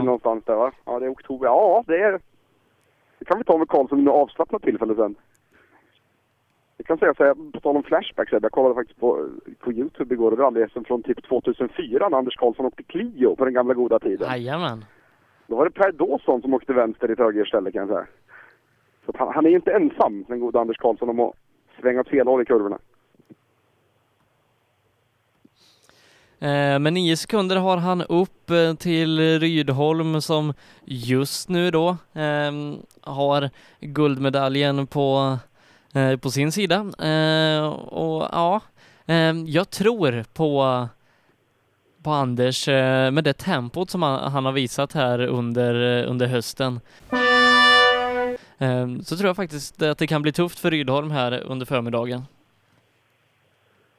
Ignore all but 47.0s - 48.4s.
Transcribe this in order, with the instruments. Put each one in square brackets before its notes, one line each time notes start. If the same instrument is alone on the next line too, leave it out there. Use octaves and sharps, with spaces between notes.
[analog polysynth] B3 [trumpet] D5